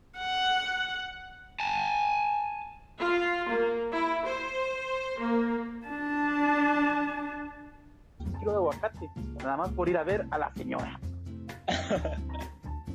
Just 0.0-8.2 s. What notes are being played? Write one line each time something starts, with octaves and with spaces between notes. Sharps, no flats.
F#5
G#5 A5
F4
A#3
E4
C5
A#3
D4 A5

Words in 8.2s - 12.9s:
un kilo de aguacate, nada más por ir a ver a la señora.